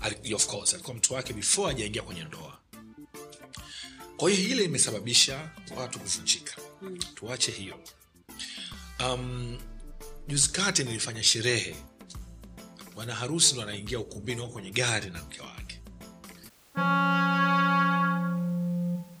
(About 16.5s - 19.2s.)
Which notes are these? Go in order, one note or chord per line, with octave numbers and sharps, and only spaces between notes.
F3 C#4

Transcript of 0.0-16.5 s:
Ali- of course alikuwa mtu wake before ajaingia kwenye ndoa. Kwa hiyo ile imesababisha watu kuvunjika. Hmm. tuache hiyo. Um, juzi kati nilifanya sherehe. Bwana harusi ndo anaingia ukumbini wako kwenye gari na mke wake.